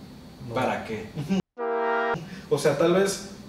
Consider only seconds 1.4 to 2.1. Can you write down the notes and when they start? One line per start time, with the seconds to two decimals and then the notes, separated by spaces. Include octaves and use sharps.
1.59 A#3 E4 G4 A#4